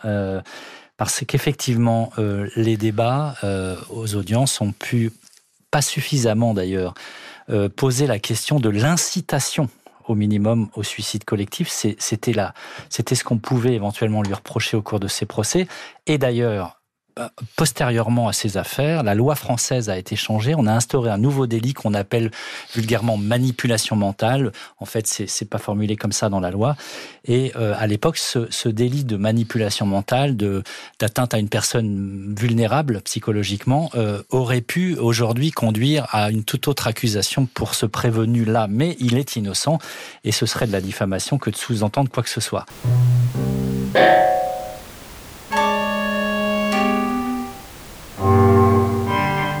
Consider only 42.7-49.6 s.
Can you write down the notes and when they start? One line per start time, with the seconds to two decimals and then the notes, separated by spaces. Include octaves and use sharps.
42.84 B2
43.35 C2
43.95 C5 C#5 D#5 F5 F#5
45.52 G#3 C#5 D5 A5 D6
46.72 B3 G4
48.18 G2 A#2
49.05 D3 G3 C6